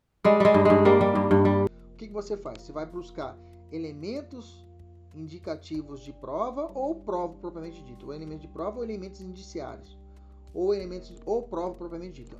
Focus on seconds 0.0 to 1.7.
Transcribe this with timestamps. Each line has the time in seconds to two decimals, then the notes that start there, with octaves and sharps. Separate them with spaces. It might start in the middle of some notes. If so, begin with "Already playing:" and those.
0.24 G3 G#3
0.40 G3 G#3
0.54 G2
0.65 G2 G#3
0.85 G3 A#3
1.01 G3
1.15 G2
1.31 G2
1.45 G3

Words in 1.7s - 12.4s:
o que, que você faz? Você vai buscar elementos indicativos de prova ou prova propriamente dita, ou elementos de prova ou elementos indiciários, ou elementos ou prova propriamente dita.